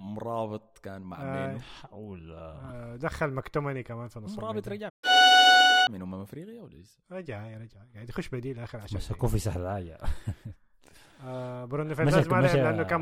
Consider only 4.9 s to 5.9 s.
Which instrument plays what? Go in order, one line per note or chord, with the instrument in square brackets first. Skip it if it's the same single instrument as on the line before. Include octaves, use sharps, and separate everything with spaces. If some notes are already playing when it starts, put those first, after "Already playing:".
[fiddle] F#5 F#6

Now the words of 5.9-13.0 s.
من امم أفريقيا ولا لسه؟ رجع رجع. قاعد يخش بديل آخر عشان مسكوه في سهل عاجة آه برونو فرنانديز ما لعب لأنه كان